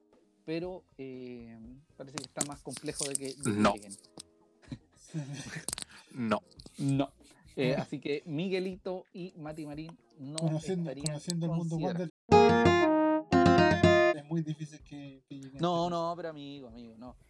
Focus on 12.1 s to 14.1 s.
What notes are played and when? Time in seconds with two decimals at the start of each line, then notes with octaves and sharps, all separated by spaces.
12.31 A#3 G#4
12.49 F4
12.65 F4
12.82 D#4
13.32 C4 F4
13.46 C4
13.58 D#4
13.71 F4
13.83 F4 D#5